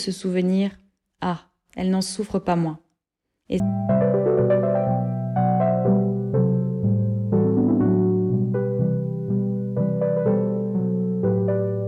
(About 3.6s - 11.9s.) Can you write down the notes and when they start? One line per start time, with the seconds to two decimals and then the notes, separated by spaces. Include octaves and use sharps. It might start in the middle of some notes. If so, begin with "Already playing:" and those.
Already playing: A2 G3 E5 G5
3.89 C3 G3 C5 E5
4.01 B4 D5
4.14 G4 B4
4.26 F#4 A4
4.37 B2 G3 B4 D5
4.50 B4 D5
4.63 C5 E5
4.75 E5 G5
4.87 B2 F#3
5.36 B2 F#3 D5 F#5
5.60 C5 E5
5.85 B2 G3 G4 B4
6.33 C3 F#3 A4 C5
6.83 A2 G3
7.32 A2 E3 G3 F#4 A4
7.44 C4
7.57 B3 D4
7.68 C4 E4
7.80 A2 F#3 D4 F#4
8.30 B2 G3
8.54 G4 B4
8.79 C3 E3 G3
9.28 B2 G3
9.76 C3 E3 G3 B4 D5
10.01 B4 D5
10.17 B4
10.25 B2 G3 A4 C5
10.75 B2 F#3
11.23 A2 F#3 G4 B4
11.48 B4 D5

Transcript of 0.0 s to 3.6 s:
se souvenir, ah, elle n'en souffre pas moins. Et